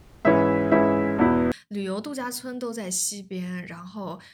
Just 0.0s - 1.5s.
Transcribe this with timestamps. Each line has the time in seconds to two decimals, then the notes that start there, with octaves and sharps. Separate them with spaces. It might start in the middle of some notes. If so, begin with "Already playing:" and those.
0.25 G#2 E3 C#4 E4 E5
0.71 G#2 E3 C#4 E4 E5
1.18 E2 B2 B3 E4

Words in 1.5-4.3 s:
旅游度假村都在西边，然后